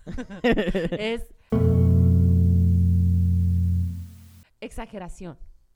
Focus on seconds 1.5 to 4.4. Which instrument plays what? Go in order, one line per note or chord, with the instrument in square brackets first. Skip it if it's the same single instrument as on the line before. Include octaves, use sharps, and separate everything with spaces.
[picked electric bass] F2 B2 A3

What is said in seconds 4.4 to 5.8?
exageración.